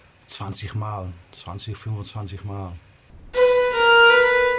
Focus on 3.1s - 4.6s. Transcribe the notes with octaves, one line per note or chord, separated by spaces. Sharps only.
B4
A#4
B4